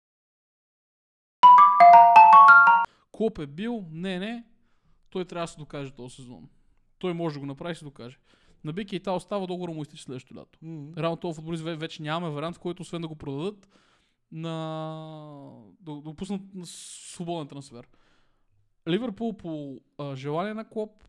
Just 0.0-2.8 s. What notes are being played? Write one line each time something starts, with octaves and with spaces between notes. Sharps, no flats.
B5
D6
F5
A#5
A5
C#6
F6
A#5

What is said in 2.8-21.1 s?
Клоп е бил, не, не, той трябва да се докаже този сезон. Той може да го направи и се докаже. На Би Кейта остава договора му изтича следващото лято. М. Реално този футболист ве- вече нямаме вариант, в който освен да го продадат на... да, да го пуснат на свободен трансфер. Ливърпул по а, желание на Клоп